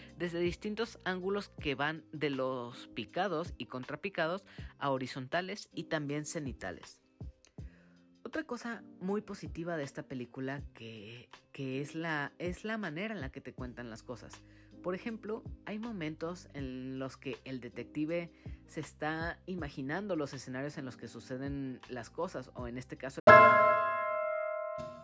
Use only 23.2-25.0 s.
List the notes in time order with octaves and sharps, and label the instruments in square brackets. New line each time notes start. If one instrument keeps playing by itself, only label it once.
[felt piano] D#5 E5 C6 E6 F6 G#6